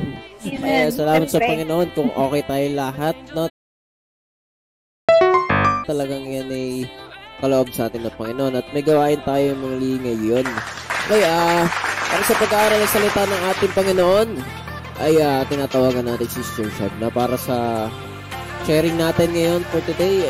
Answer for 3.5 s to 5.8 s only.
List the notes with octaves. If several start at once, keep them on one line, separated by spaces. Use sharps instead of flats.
E5
F#4
C6
G1
D6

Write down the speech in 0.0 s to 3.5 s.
Amen. salamat sa Panginoon kung okay tayo lahat, no?